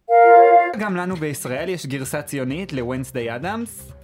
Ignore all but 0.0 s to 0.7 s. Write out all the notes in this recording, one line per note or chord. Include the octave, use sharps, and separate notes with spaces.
A#4 F5
F4
C#5
F4